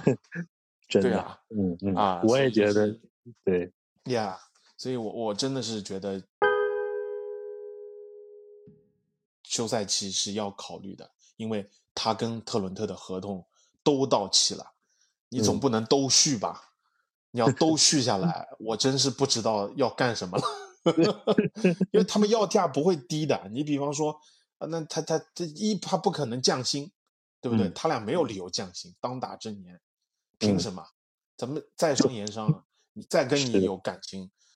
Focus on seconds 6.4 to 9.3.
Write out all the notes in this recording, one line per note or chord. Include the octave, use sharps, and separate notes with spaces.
G#4 B4 G6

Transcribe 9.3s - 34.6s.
休赛期是要考虑的，因为他跟特伦特的合同都到期了，你总嗯不能都续吧？你要都续下来，我真是不知道要干什么了，因为他们要价不会低的。你比方说，那他他这一他不可能降薪，对不对？他俩没有理由降薪，当打之年，凭什么？咱们在商言商，你再跟你有感情，